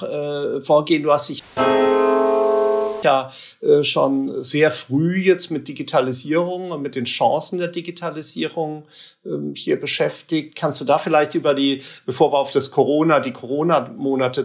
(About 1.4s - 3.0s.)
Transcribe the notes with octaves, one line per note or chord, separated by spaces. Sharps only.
A3 C4 D#4 G#4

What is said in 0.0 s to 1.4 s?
äh, vorgehen, du hast dich